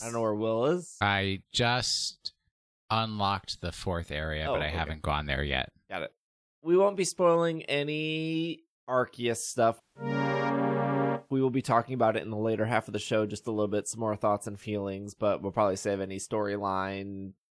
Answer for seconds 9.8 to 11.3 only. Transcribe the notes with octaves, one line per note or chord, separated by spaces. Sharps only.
C#3 G3 A#3 A#4